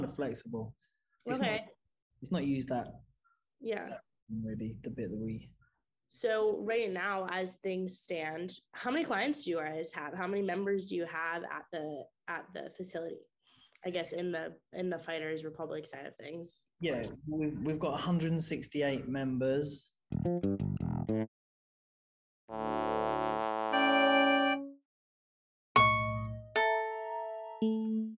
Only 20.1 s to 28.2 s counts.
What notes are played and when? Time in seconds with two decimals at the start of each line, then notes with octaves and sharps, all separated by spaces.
20.12 D#1
20.25 F3
20.43 G2
20.60 G1
20.80 E1
21.09 A2
22.51 D2 A2
23.73 C#4 D5 G5
25.76 B1 A2 D#5 C#6
26.56 A4 E5 A#5
27.62 A3